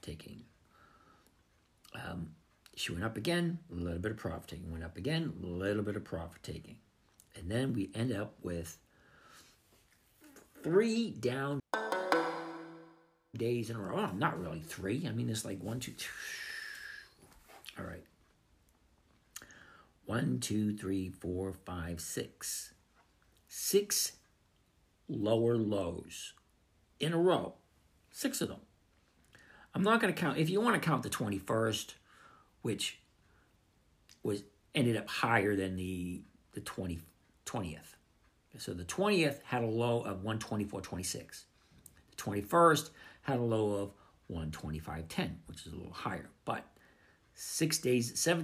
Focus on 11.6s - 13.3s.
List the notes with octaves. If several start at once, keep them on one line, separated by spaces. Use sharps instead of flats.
A3
F#3
E3